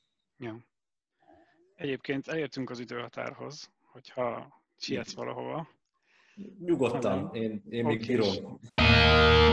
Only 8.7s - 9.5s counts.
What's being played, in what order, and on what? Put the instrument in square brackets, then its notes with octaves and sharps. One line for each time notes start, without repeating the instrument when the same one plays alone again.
[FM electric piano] D#2 A2 [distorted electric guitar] A#3 D#5